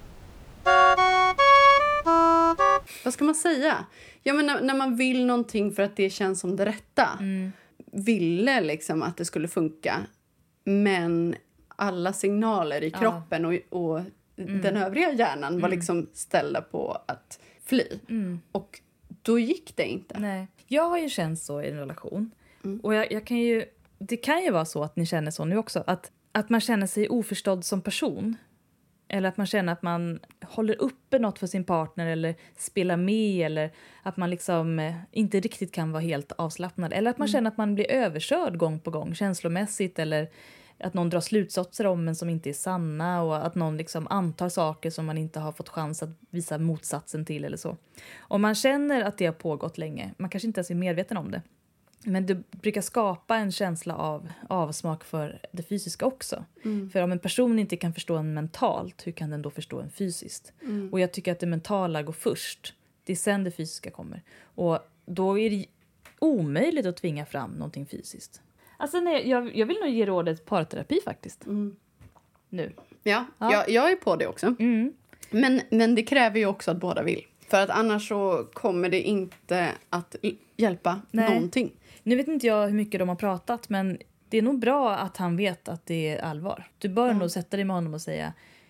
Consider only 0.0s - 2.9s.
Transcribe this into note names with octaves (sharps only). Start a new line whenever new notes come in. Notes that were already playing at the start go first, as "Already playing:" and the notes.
F#4 C#5 F5
F#4 C#6
C#5 C#6
D5
E4
G4 C#5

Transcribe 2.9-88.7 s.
vad ska man säga? Ja, men när, när man vill någonting för att det känns som det rätta. Mm. Ville liksom att det skulle funka. Men alla signaler i Ja. kroppen och, och den övriga hjärnan var liksom ställda på att fly. Mm. Och då gick det inte. Nej. Jag har ju känt så i en relation. Mm. Och jag, jag kan ju, det kan ju vara så att ni känner så nu också. Att, att man känner sig oförstådd som person. Eller att man känner att man håller uppe något för sin partner eller spelar med eller att man liksom eh, inte riktigt kan vara helt avslappnad. Eller att man känner att man blir överkörd gång på gång känslomässigt eller att någon drar slutsatser om en som inte är sanna och att någon liksom antar saker som man inte har fått chans att visa motsatsen till eller så. Om man känner att det har pågått länge, man kanske inte ens är medveten om det, men det brukar skapa en känsla av avsmak för det fysiska också. För om en person inte kan förstå en mentalt, hur kan den då förstå en fysiskt? Och jag tycker att det mentala går först. Det är sen det fysiska kommer. Och då är det omöjligt att tvinga fram någonting fysiskt. Alltså nej, jag, jag vill nog ge rådet parterapi faktiskt. Mm. Nu. Ja, Ja. Jag, jag är på det också. Mm. Men, men det kräver ju också att båda vill. För att annars så kommer det inte att hjälpa Nej. någonting. Nu vet inte jag hur mycket de har pratat, men det är nog bra att han vet att det är allvar. Du bör nog sätta dig med honom och säga